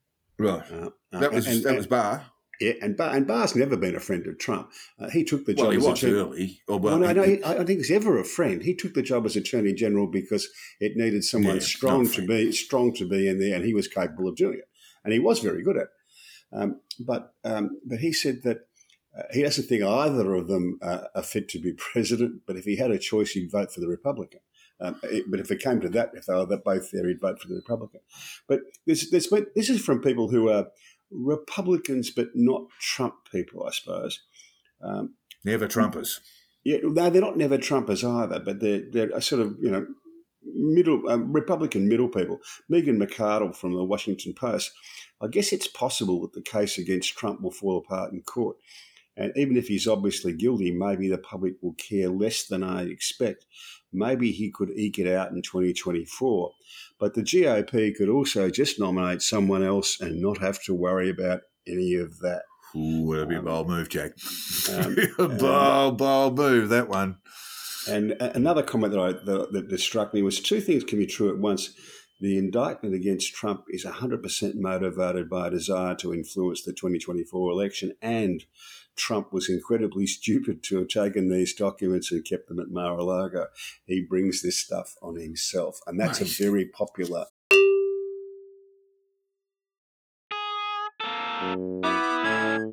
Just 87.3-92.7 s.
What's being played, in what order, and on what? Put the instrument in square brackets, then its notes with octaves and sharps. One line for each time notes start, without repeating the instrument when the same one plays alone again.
[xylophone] G4 F7
[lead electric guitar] G#4
A#3 A4
[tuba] F#2
[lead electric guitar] B3 [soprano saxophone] E4 [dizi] D6
[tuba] A2 [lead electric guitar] D3 C#4 [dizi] G#6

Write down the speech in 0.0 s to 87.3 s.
Right. Uh, uh, That was and- that was Barr. yeah, and Barr, and Barr's never been a friend of Trump. Uh, he took the job Well, he as was attorney- early. Or, well, well, no, no, he- I don't think he's ever a friend. He took the job as Attorney General because it needed someone Yeah, strong to be strong to be in there, and he was capable of doing it, and he was very good at. it. Um, but um, but he said that uh, he doesn't think either of them uh, are fit to be president. But if he had a choice, he'd vote for the Republican. Um, it- but if it came to that, if they were both there, he'd vote for the Republican. But there's, there's this is from people who are Republicans, but not Trump people, I suppose. Um, never Trumpers. yeah, no, they're not never Trumpers either, but they're they're a sort of you know middle um, Republican middle people. Megan McArdle from the Washington Post. I guess it's possible that the case against Trump will fall apart in court, and even if he's obviously guilty, maybe the public will care less than I expect. Maybe he could eke it out in 2024, but the GOP could also just nominate someone else and not have to worry about any of that. Ooh, that'd be a bold move, Jack. Um, bold, bold move, that one. And another comment that, I, that, that, that struck me was two things can be true at once. The indictment against Trump is 100% motivated by a desire to influence the 2024 election, and Trump was incredibly stupid to have taken these documents and kept them at Mar-a-Lago. He brings this stuff on himself, and that's a very popular